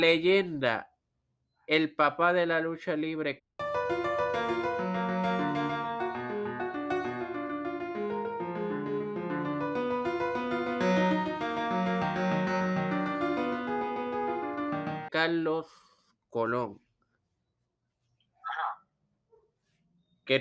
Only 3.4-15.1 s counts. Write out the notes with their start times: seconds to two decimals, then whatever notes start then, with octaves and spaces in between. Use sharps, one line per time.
3.59 D5
3.74 B4
3.89 F4
4.04 D5
4.19 B4
4.34 A#3
4.49 F4
4.63 B4
4.79 F#3
4.94 A#3
5.09 F#3
5.24 A#3
5.39 D3
5.55 A#3
5.69 A#3
5.84 A#3
6.00 F#4
6.15 B2
6.30 G#3
6.45 B2
6.60 F#4
6.74 D4
6.90 F#4
7.04 B2
7.20 F4
7.34 D4
7.49 D4
7.65 F4
7.80 F4
7.95 G#3
8.10 A#4
8.25 A#4
8.40 F3
8.55 G#3
8.70 D3
8.86 G#3
9.00 G#3
9.16 F3
9.30 D3
9.45 D4
9.61 B4
9.75 B3
9.90 B4
10.05 F4
10.20 B4
10.35 B3
10.51 F4
10.66 B3
10.81 F#3
10.96 D#4
11.11 D#4
11.26 D#4
11.41 A#3
11.57 A#3
11.71 F#3
11.86 A#3
12.02 D#3
12.16 F#3
12.31 D#3
12.47 F#3
12.61 F#3
12.76 D#3
12.91 D4
13.06 D4
13.21 F4
13.37 B3
13.52 B3
13.67 G#4
13.81 B3
13.96 B3
14.12 G#4
14.27 F4
14.42 D4
14.57 D4
14.72 D#3
14.87 D#3